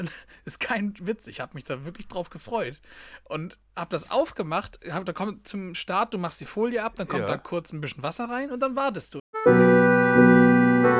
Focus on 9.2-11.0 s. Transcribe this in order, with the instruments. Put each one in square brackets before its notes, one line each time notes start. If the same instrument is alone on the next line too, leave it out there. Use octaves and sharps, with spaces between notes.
[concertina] A4
[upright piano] B2 F#3 B3 [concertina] G4 B4
[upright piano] B2 F#3 B3
[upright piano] B3 [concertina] F#4 A4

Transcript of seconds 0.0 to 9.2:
Und ist kein Witz, ich habe mich da wirklich drauf gefreut. Und hab das aufgemacht, hab, da kommt zum Start, du machst die Folie ab, dann kommt Ja. da kurz ein bisschen Wasser rein und dann wartest du.